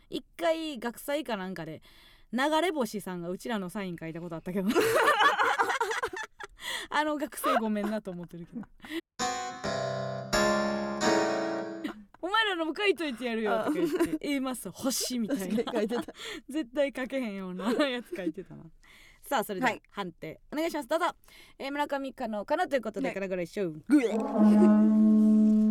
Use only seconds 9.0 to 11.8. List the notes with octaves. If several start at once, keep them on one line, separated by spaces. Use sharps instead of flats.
B3 C4 F#4
G2 C3
C#2 G3 G#3 C#5 F5 A5
A2 C#3 G3 C#4 D#4 F#4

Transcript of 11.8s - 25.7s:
お前らのも書いといてやるよとか言って。A マス星みたい確なかに書いてた。絶対書けへんようなやつ書いてたな。さあそれでははい。判定お願いします。どうぞ、えー村上かのかなということでねかなぐらいしょう